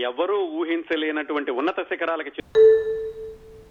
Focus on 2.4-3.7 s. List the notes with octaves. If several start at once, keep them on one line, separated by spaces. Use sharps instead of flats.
A4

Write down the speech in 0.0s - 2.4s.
ఎవ్వరూ ఊహించలేనటువంటి ఉన్నత శిఖరాలకు